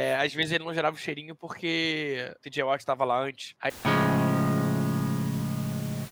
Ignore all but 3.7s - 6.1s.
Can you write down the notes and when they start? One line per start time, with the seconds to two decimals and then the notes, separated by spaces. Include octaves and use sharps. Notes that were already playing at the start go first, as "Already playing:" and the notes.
3.85 A2 C#3 F3 G#3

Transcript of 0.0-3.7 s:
às vezes ele não gerava o cheirinho porque o TJ Watt estava lá antes, a